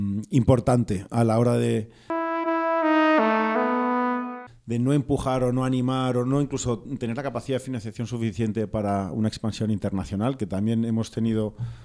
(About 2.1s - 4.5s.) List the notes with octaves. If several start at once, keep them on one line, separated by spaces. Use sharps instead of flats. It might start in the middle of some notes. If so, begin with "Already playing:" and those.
Already playing: E4
E4
D#4
A3
B3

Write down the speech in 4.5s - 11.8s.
no empujar o no animar o no incluso tener la capacidad de financiación suficiente para una expansión internacional, que también hemos tenido